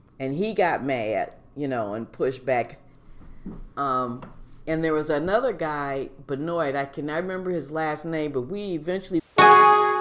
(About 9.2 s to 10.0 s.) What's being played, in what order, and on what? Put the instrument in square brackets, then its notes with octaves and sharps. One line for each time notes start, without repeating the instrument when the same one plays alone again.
[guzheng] F#4 G#5 [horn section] G#4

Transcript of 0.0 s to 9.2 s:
And he got mad, you know, and pushed back. Um, and there was another guy, Benoit, I cannot remember his last name, but we eventually